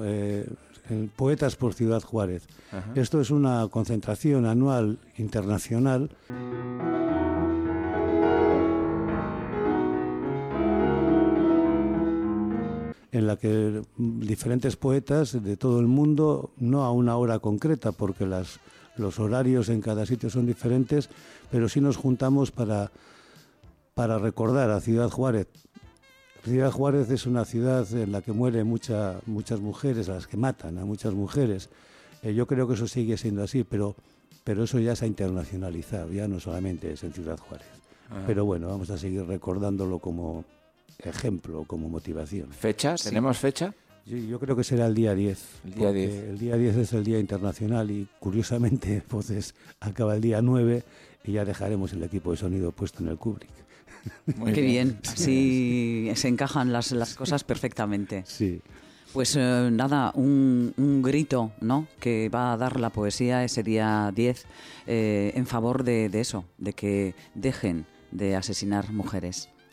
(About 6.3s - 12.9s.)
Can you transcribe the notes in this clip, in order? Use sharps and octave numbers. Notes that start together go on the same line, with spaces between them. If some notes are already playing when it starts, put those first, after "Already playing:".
Already playing: B2
B2
E3 F#4
E4
E2 D#4 F#4
E3
F#2
F#4
E1 E4 G#4
E4 G#4
E1 F#4 A#4
E4 G#4
E3 C#4 E4
G#1
B1
B2
G#4
B2 D#4 F#4
B2
C#3
C#2 E4
F#4
G#4
C#3 F#4 A#4
E4
E3 D#4 F#4
E3 D#4
E4
B3 D#4
C#2
E3
G#2
D#2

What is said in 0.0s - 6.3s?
Eh, el Poetas por Ciudad Juárez. Esto es una concentración anual internacional